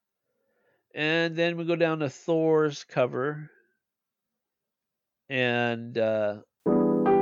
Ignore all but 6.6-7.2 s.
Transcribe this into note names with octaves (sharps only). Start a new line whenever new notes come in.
E3 G3 B3 D4 G#4
G4